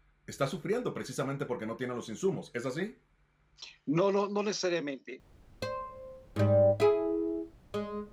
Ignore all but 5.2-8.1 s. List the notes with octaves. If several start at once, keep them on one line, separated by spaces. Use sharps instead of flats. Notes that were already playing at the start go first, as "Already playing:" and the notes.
C5
G#2 G3
E4 G#4
G#3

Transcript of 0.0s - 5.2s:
está sufriendo precisamente porque no tiene los insumos. ¿Es así? No, no, no necesariamente.